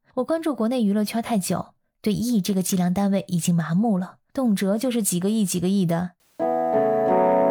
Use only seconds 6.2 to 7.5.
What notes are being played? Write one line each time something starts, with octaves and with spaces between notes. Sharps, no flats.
E3 B3 E4
C#3 A3 E4 A4
C#3 F#3 B3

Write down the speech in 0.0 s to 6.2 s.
我关注国内娱乐圈太久，对亿这个计量单位已经麻木了，动辄就是几个亿、几个亿的。